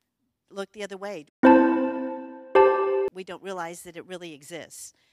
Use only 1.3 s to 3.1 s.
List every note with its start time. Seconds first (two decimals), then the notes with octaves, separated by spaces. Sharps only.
1.43 C4 E4 C5 A5
2.55 G4 C5 A5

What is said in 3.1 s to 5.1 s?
We don't realize that it really exists